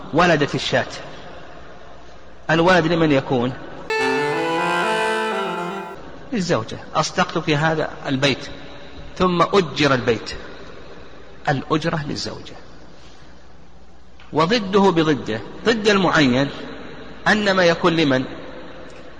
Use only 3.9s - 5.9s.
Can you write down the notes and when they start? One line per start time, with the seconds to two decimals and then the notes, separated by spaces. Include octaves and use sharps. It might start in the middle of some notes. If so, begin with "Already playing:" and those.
Already playing: A4
3.99 C3
4.17 D3
4.33 E3 B4
4.58 F3
4.83 A3
5.33 G3
5.45 F3
5.57 F3
5.70 G3